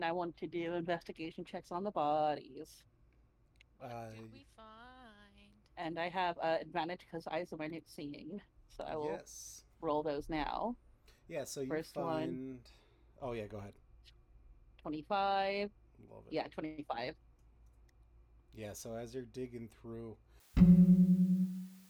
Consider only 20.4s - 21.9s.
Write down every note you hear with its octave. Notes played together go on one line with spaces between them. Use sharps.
F3 F#3